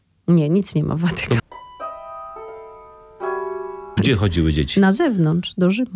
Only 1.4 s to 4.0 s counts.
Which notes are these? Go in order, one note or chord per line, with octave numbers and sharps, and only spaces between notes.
B5
D#5 E5 G5
A4
F5
G3 F#4 E5 G#5